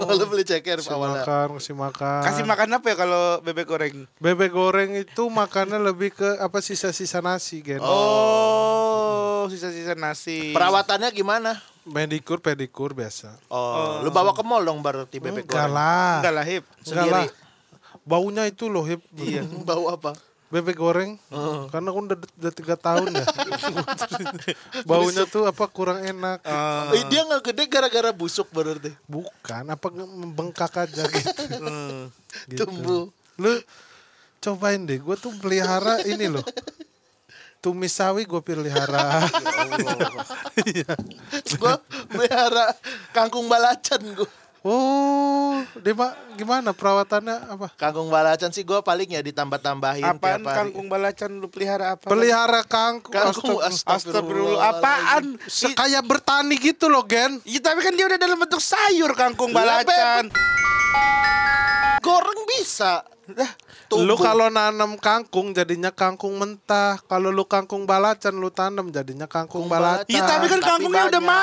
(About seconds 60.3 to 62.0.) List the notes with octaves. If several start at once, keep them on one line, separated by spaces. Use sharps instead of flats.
F6 B6
C#7
D6
C#7
G#5
B6
F6 A6
G#6
F6
A6
G#5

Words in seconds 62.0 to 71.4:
goreng bisa. Lah, Lu kalau nanam kangkung jadinya kangkung mentah. Kalau lu kangkung balacan lu tanam jadinya kangkung Kangkung balacan. Iya tapi kan Tapi kangkungnya udah banyak.